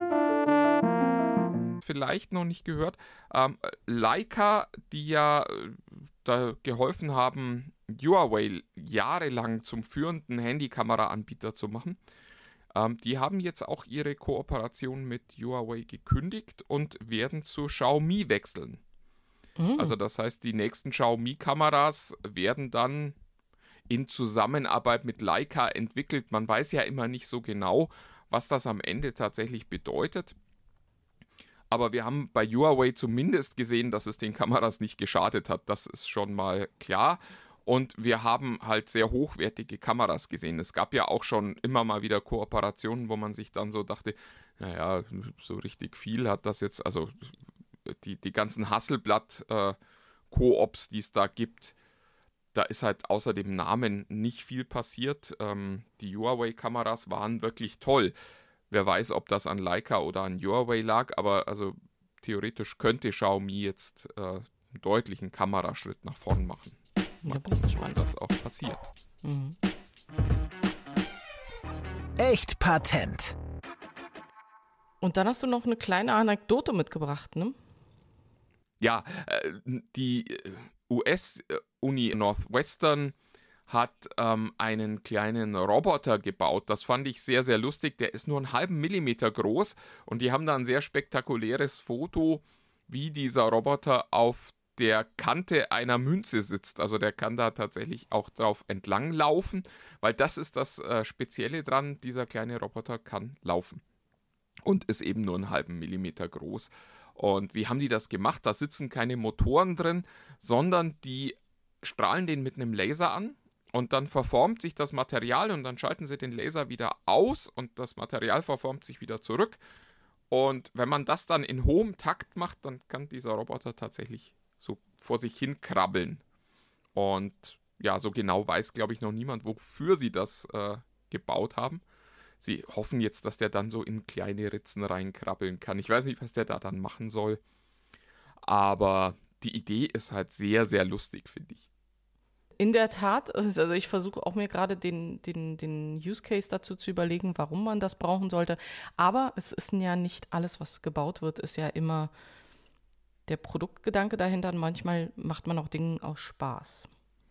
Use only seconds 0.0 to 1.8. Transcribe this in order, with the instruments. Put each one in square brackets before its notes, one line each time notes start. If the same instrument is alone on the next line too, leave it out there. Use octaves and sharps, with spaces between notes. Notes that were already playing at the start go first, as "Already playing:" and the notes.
Already playing: [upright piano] F4
[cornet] D4 [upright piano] E4
[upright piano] A4
[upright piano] D3 [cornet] D4
[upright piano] E4
[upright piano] F3 [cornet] A#3
[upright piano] C4
E4
F3
A#2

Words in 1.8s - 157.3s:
vielleicht noch nicht gehört. Ähm, Leica, die ja äh, da geholfen haben, Huawei jahrelang zum führenden Handykamera-Anbieter zu machen, ähm, die haben jetzt auch ihre Kooperation mit Huawei gekündigt und werden zu Xiaomi wechseln. Mhm. Also das heißt, die nächsten Xiaomi-Kameras werden dann in Zusammenarbeit mit Leica entwickelt. Man weiß ja immer nicht so genau, was das am Ende tatsächlich bedeutet. Aber wir haben bei Huawei zumindest gesehen, dass es den Kameras nicht geschadet hat. Das ist schon mal klar. Und wir haben halt sehr hochwertige Kameras gesehen. Es gab ja auch schon immer mal wieder Kooperationen, wo man sich dann so dachte, naja, so richtig viel hat das jetzt, also die, die ganzen Hasselblatt-Koops, äh, die es da gibt, da ist halt außer dem Namen nicht viel passiert. Ähm, die Huawei-Kameras waren wirklich toll. Wer weiß, ob das an Leica oder an Huawei lag, aber also theoretisch könnte Xiaomi jetzt äh, einen deutlichen Kameraschritt nach vorn machen. Mal gucken, wann das auch passiert. Mhm. Echt Patent. Und dann hast du noch eine kleine Anekdote mitgebracht, ne? Ja, äh, die äh, US-Uni Northwestern hat ähm, einen kleinen Roboter gebaut. Das fand ich sehr, sehr lustig. Der ist nur einen halben Millimeter groß und die haben da ein sehr spektakuläres Foto, wie dieser Roboter auf der Kante einer Münze sitzt. Also der kann da tatsächlich auch drauf entlang laufen, weil das ist das äh, Spezielle dran. Dieser kleine Roboter kann laufen und ist eben nur einen halben Millimeter groß. Und wie haben die das gemacht? Da sitzen keine Motoren drin, sondern die strahlen den mit einem Laser an und dann verformt sich das Material und dann schalten sie den Laser wieder aus und das Material verformt sich wieder zurück. Und wenn man das dann in hohem Takt macht, dann kann dieser Roboter tatsächlich so vor sich hin krabbeln. Und ja, so genau weiß, glaube ich, noch niemand, wofür sie das äh, gebaut haben. Sie hoffen jetzt, dass der dann so in kleine Ritzen reinkrabbeln kann. Ich weiß nicht, was der da dann machen soll. Aber die Idee ist halt sehr, sehr lustig, finde ich. In der Tat, also ich versuche auch mir gerade den, den, den Use Case dazu zu überlegen, warum man das brauchen sollte. Aber es ist ja nicht alles, was gebaut wird, ist ja immer der Produktgedanke dahinter und manchmal macht man auch Dinge aus Spaß.